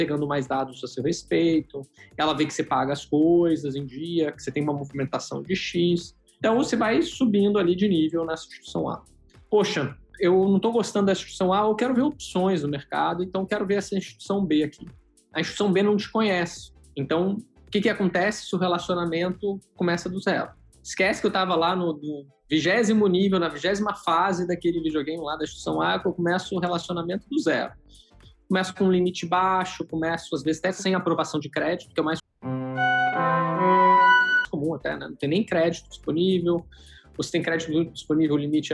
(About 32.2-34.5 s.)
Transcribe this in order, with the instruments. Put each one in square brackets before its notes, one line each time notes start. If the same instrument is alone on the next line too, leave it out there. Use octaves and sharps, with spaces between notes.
[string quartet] C3
F#5
[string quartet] E3 [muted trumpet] C4
[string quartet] F#3 [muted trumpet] B5
[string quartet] F#6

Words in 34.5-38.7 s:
comum até, né? Não tem nem crédito disponível, você tem crédito disponível, o limite